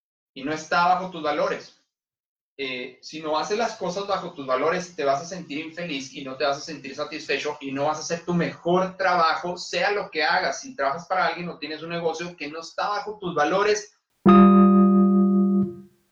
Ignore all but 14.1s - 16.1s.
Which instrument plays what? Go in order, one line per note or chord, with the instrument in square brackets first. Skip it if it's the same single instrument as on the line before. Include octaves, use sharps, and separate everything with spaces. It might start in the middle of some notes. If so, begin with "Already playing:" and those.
[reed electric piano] G3 F4 D#6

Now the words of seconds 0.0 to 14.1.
y no está bajo tus valores. Eh, si no haces las cosas bajo tus valores, te vas a sentir infeliz y no te vas a sentir satisfecho y no vas a hacer tu mejor trabajo, sea lo que hagas. Si trabajas para alguien o tienes un negocio que no está bajo tus valores,